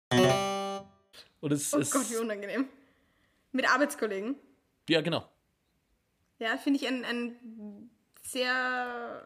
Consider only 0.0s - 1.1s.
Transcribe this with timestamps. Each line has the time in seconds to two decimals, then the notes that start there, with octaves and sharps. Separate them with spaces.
0.12 B2
0.18 F#3
0.24 C3
0.30 G3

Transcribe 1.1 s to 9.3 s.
Und es, Oh es, Gott, wie unangenehm. Mit Arbeitskollegen. ja genau. Ja, finde ich ein, ein sehr.